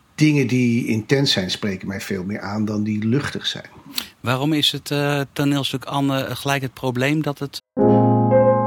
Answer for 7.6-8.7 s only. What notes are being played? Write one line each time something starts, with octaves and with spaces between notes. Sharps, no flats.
A#2 G#3 C4
C5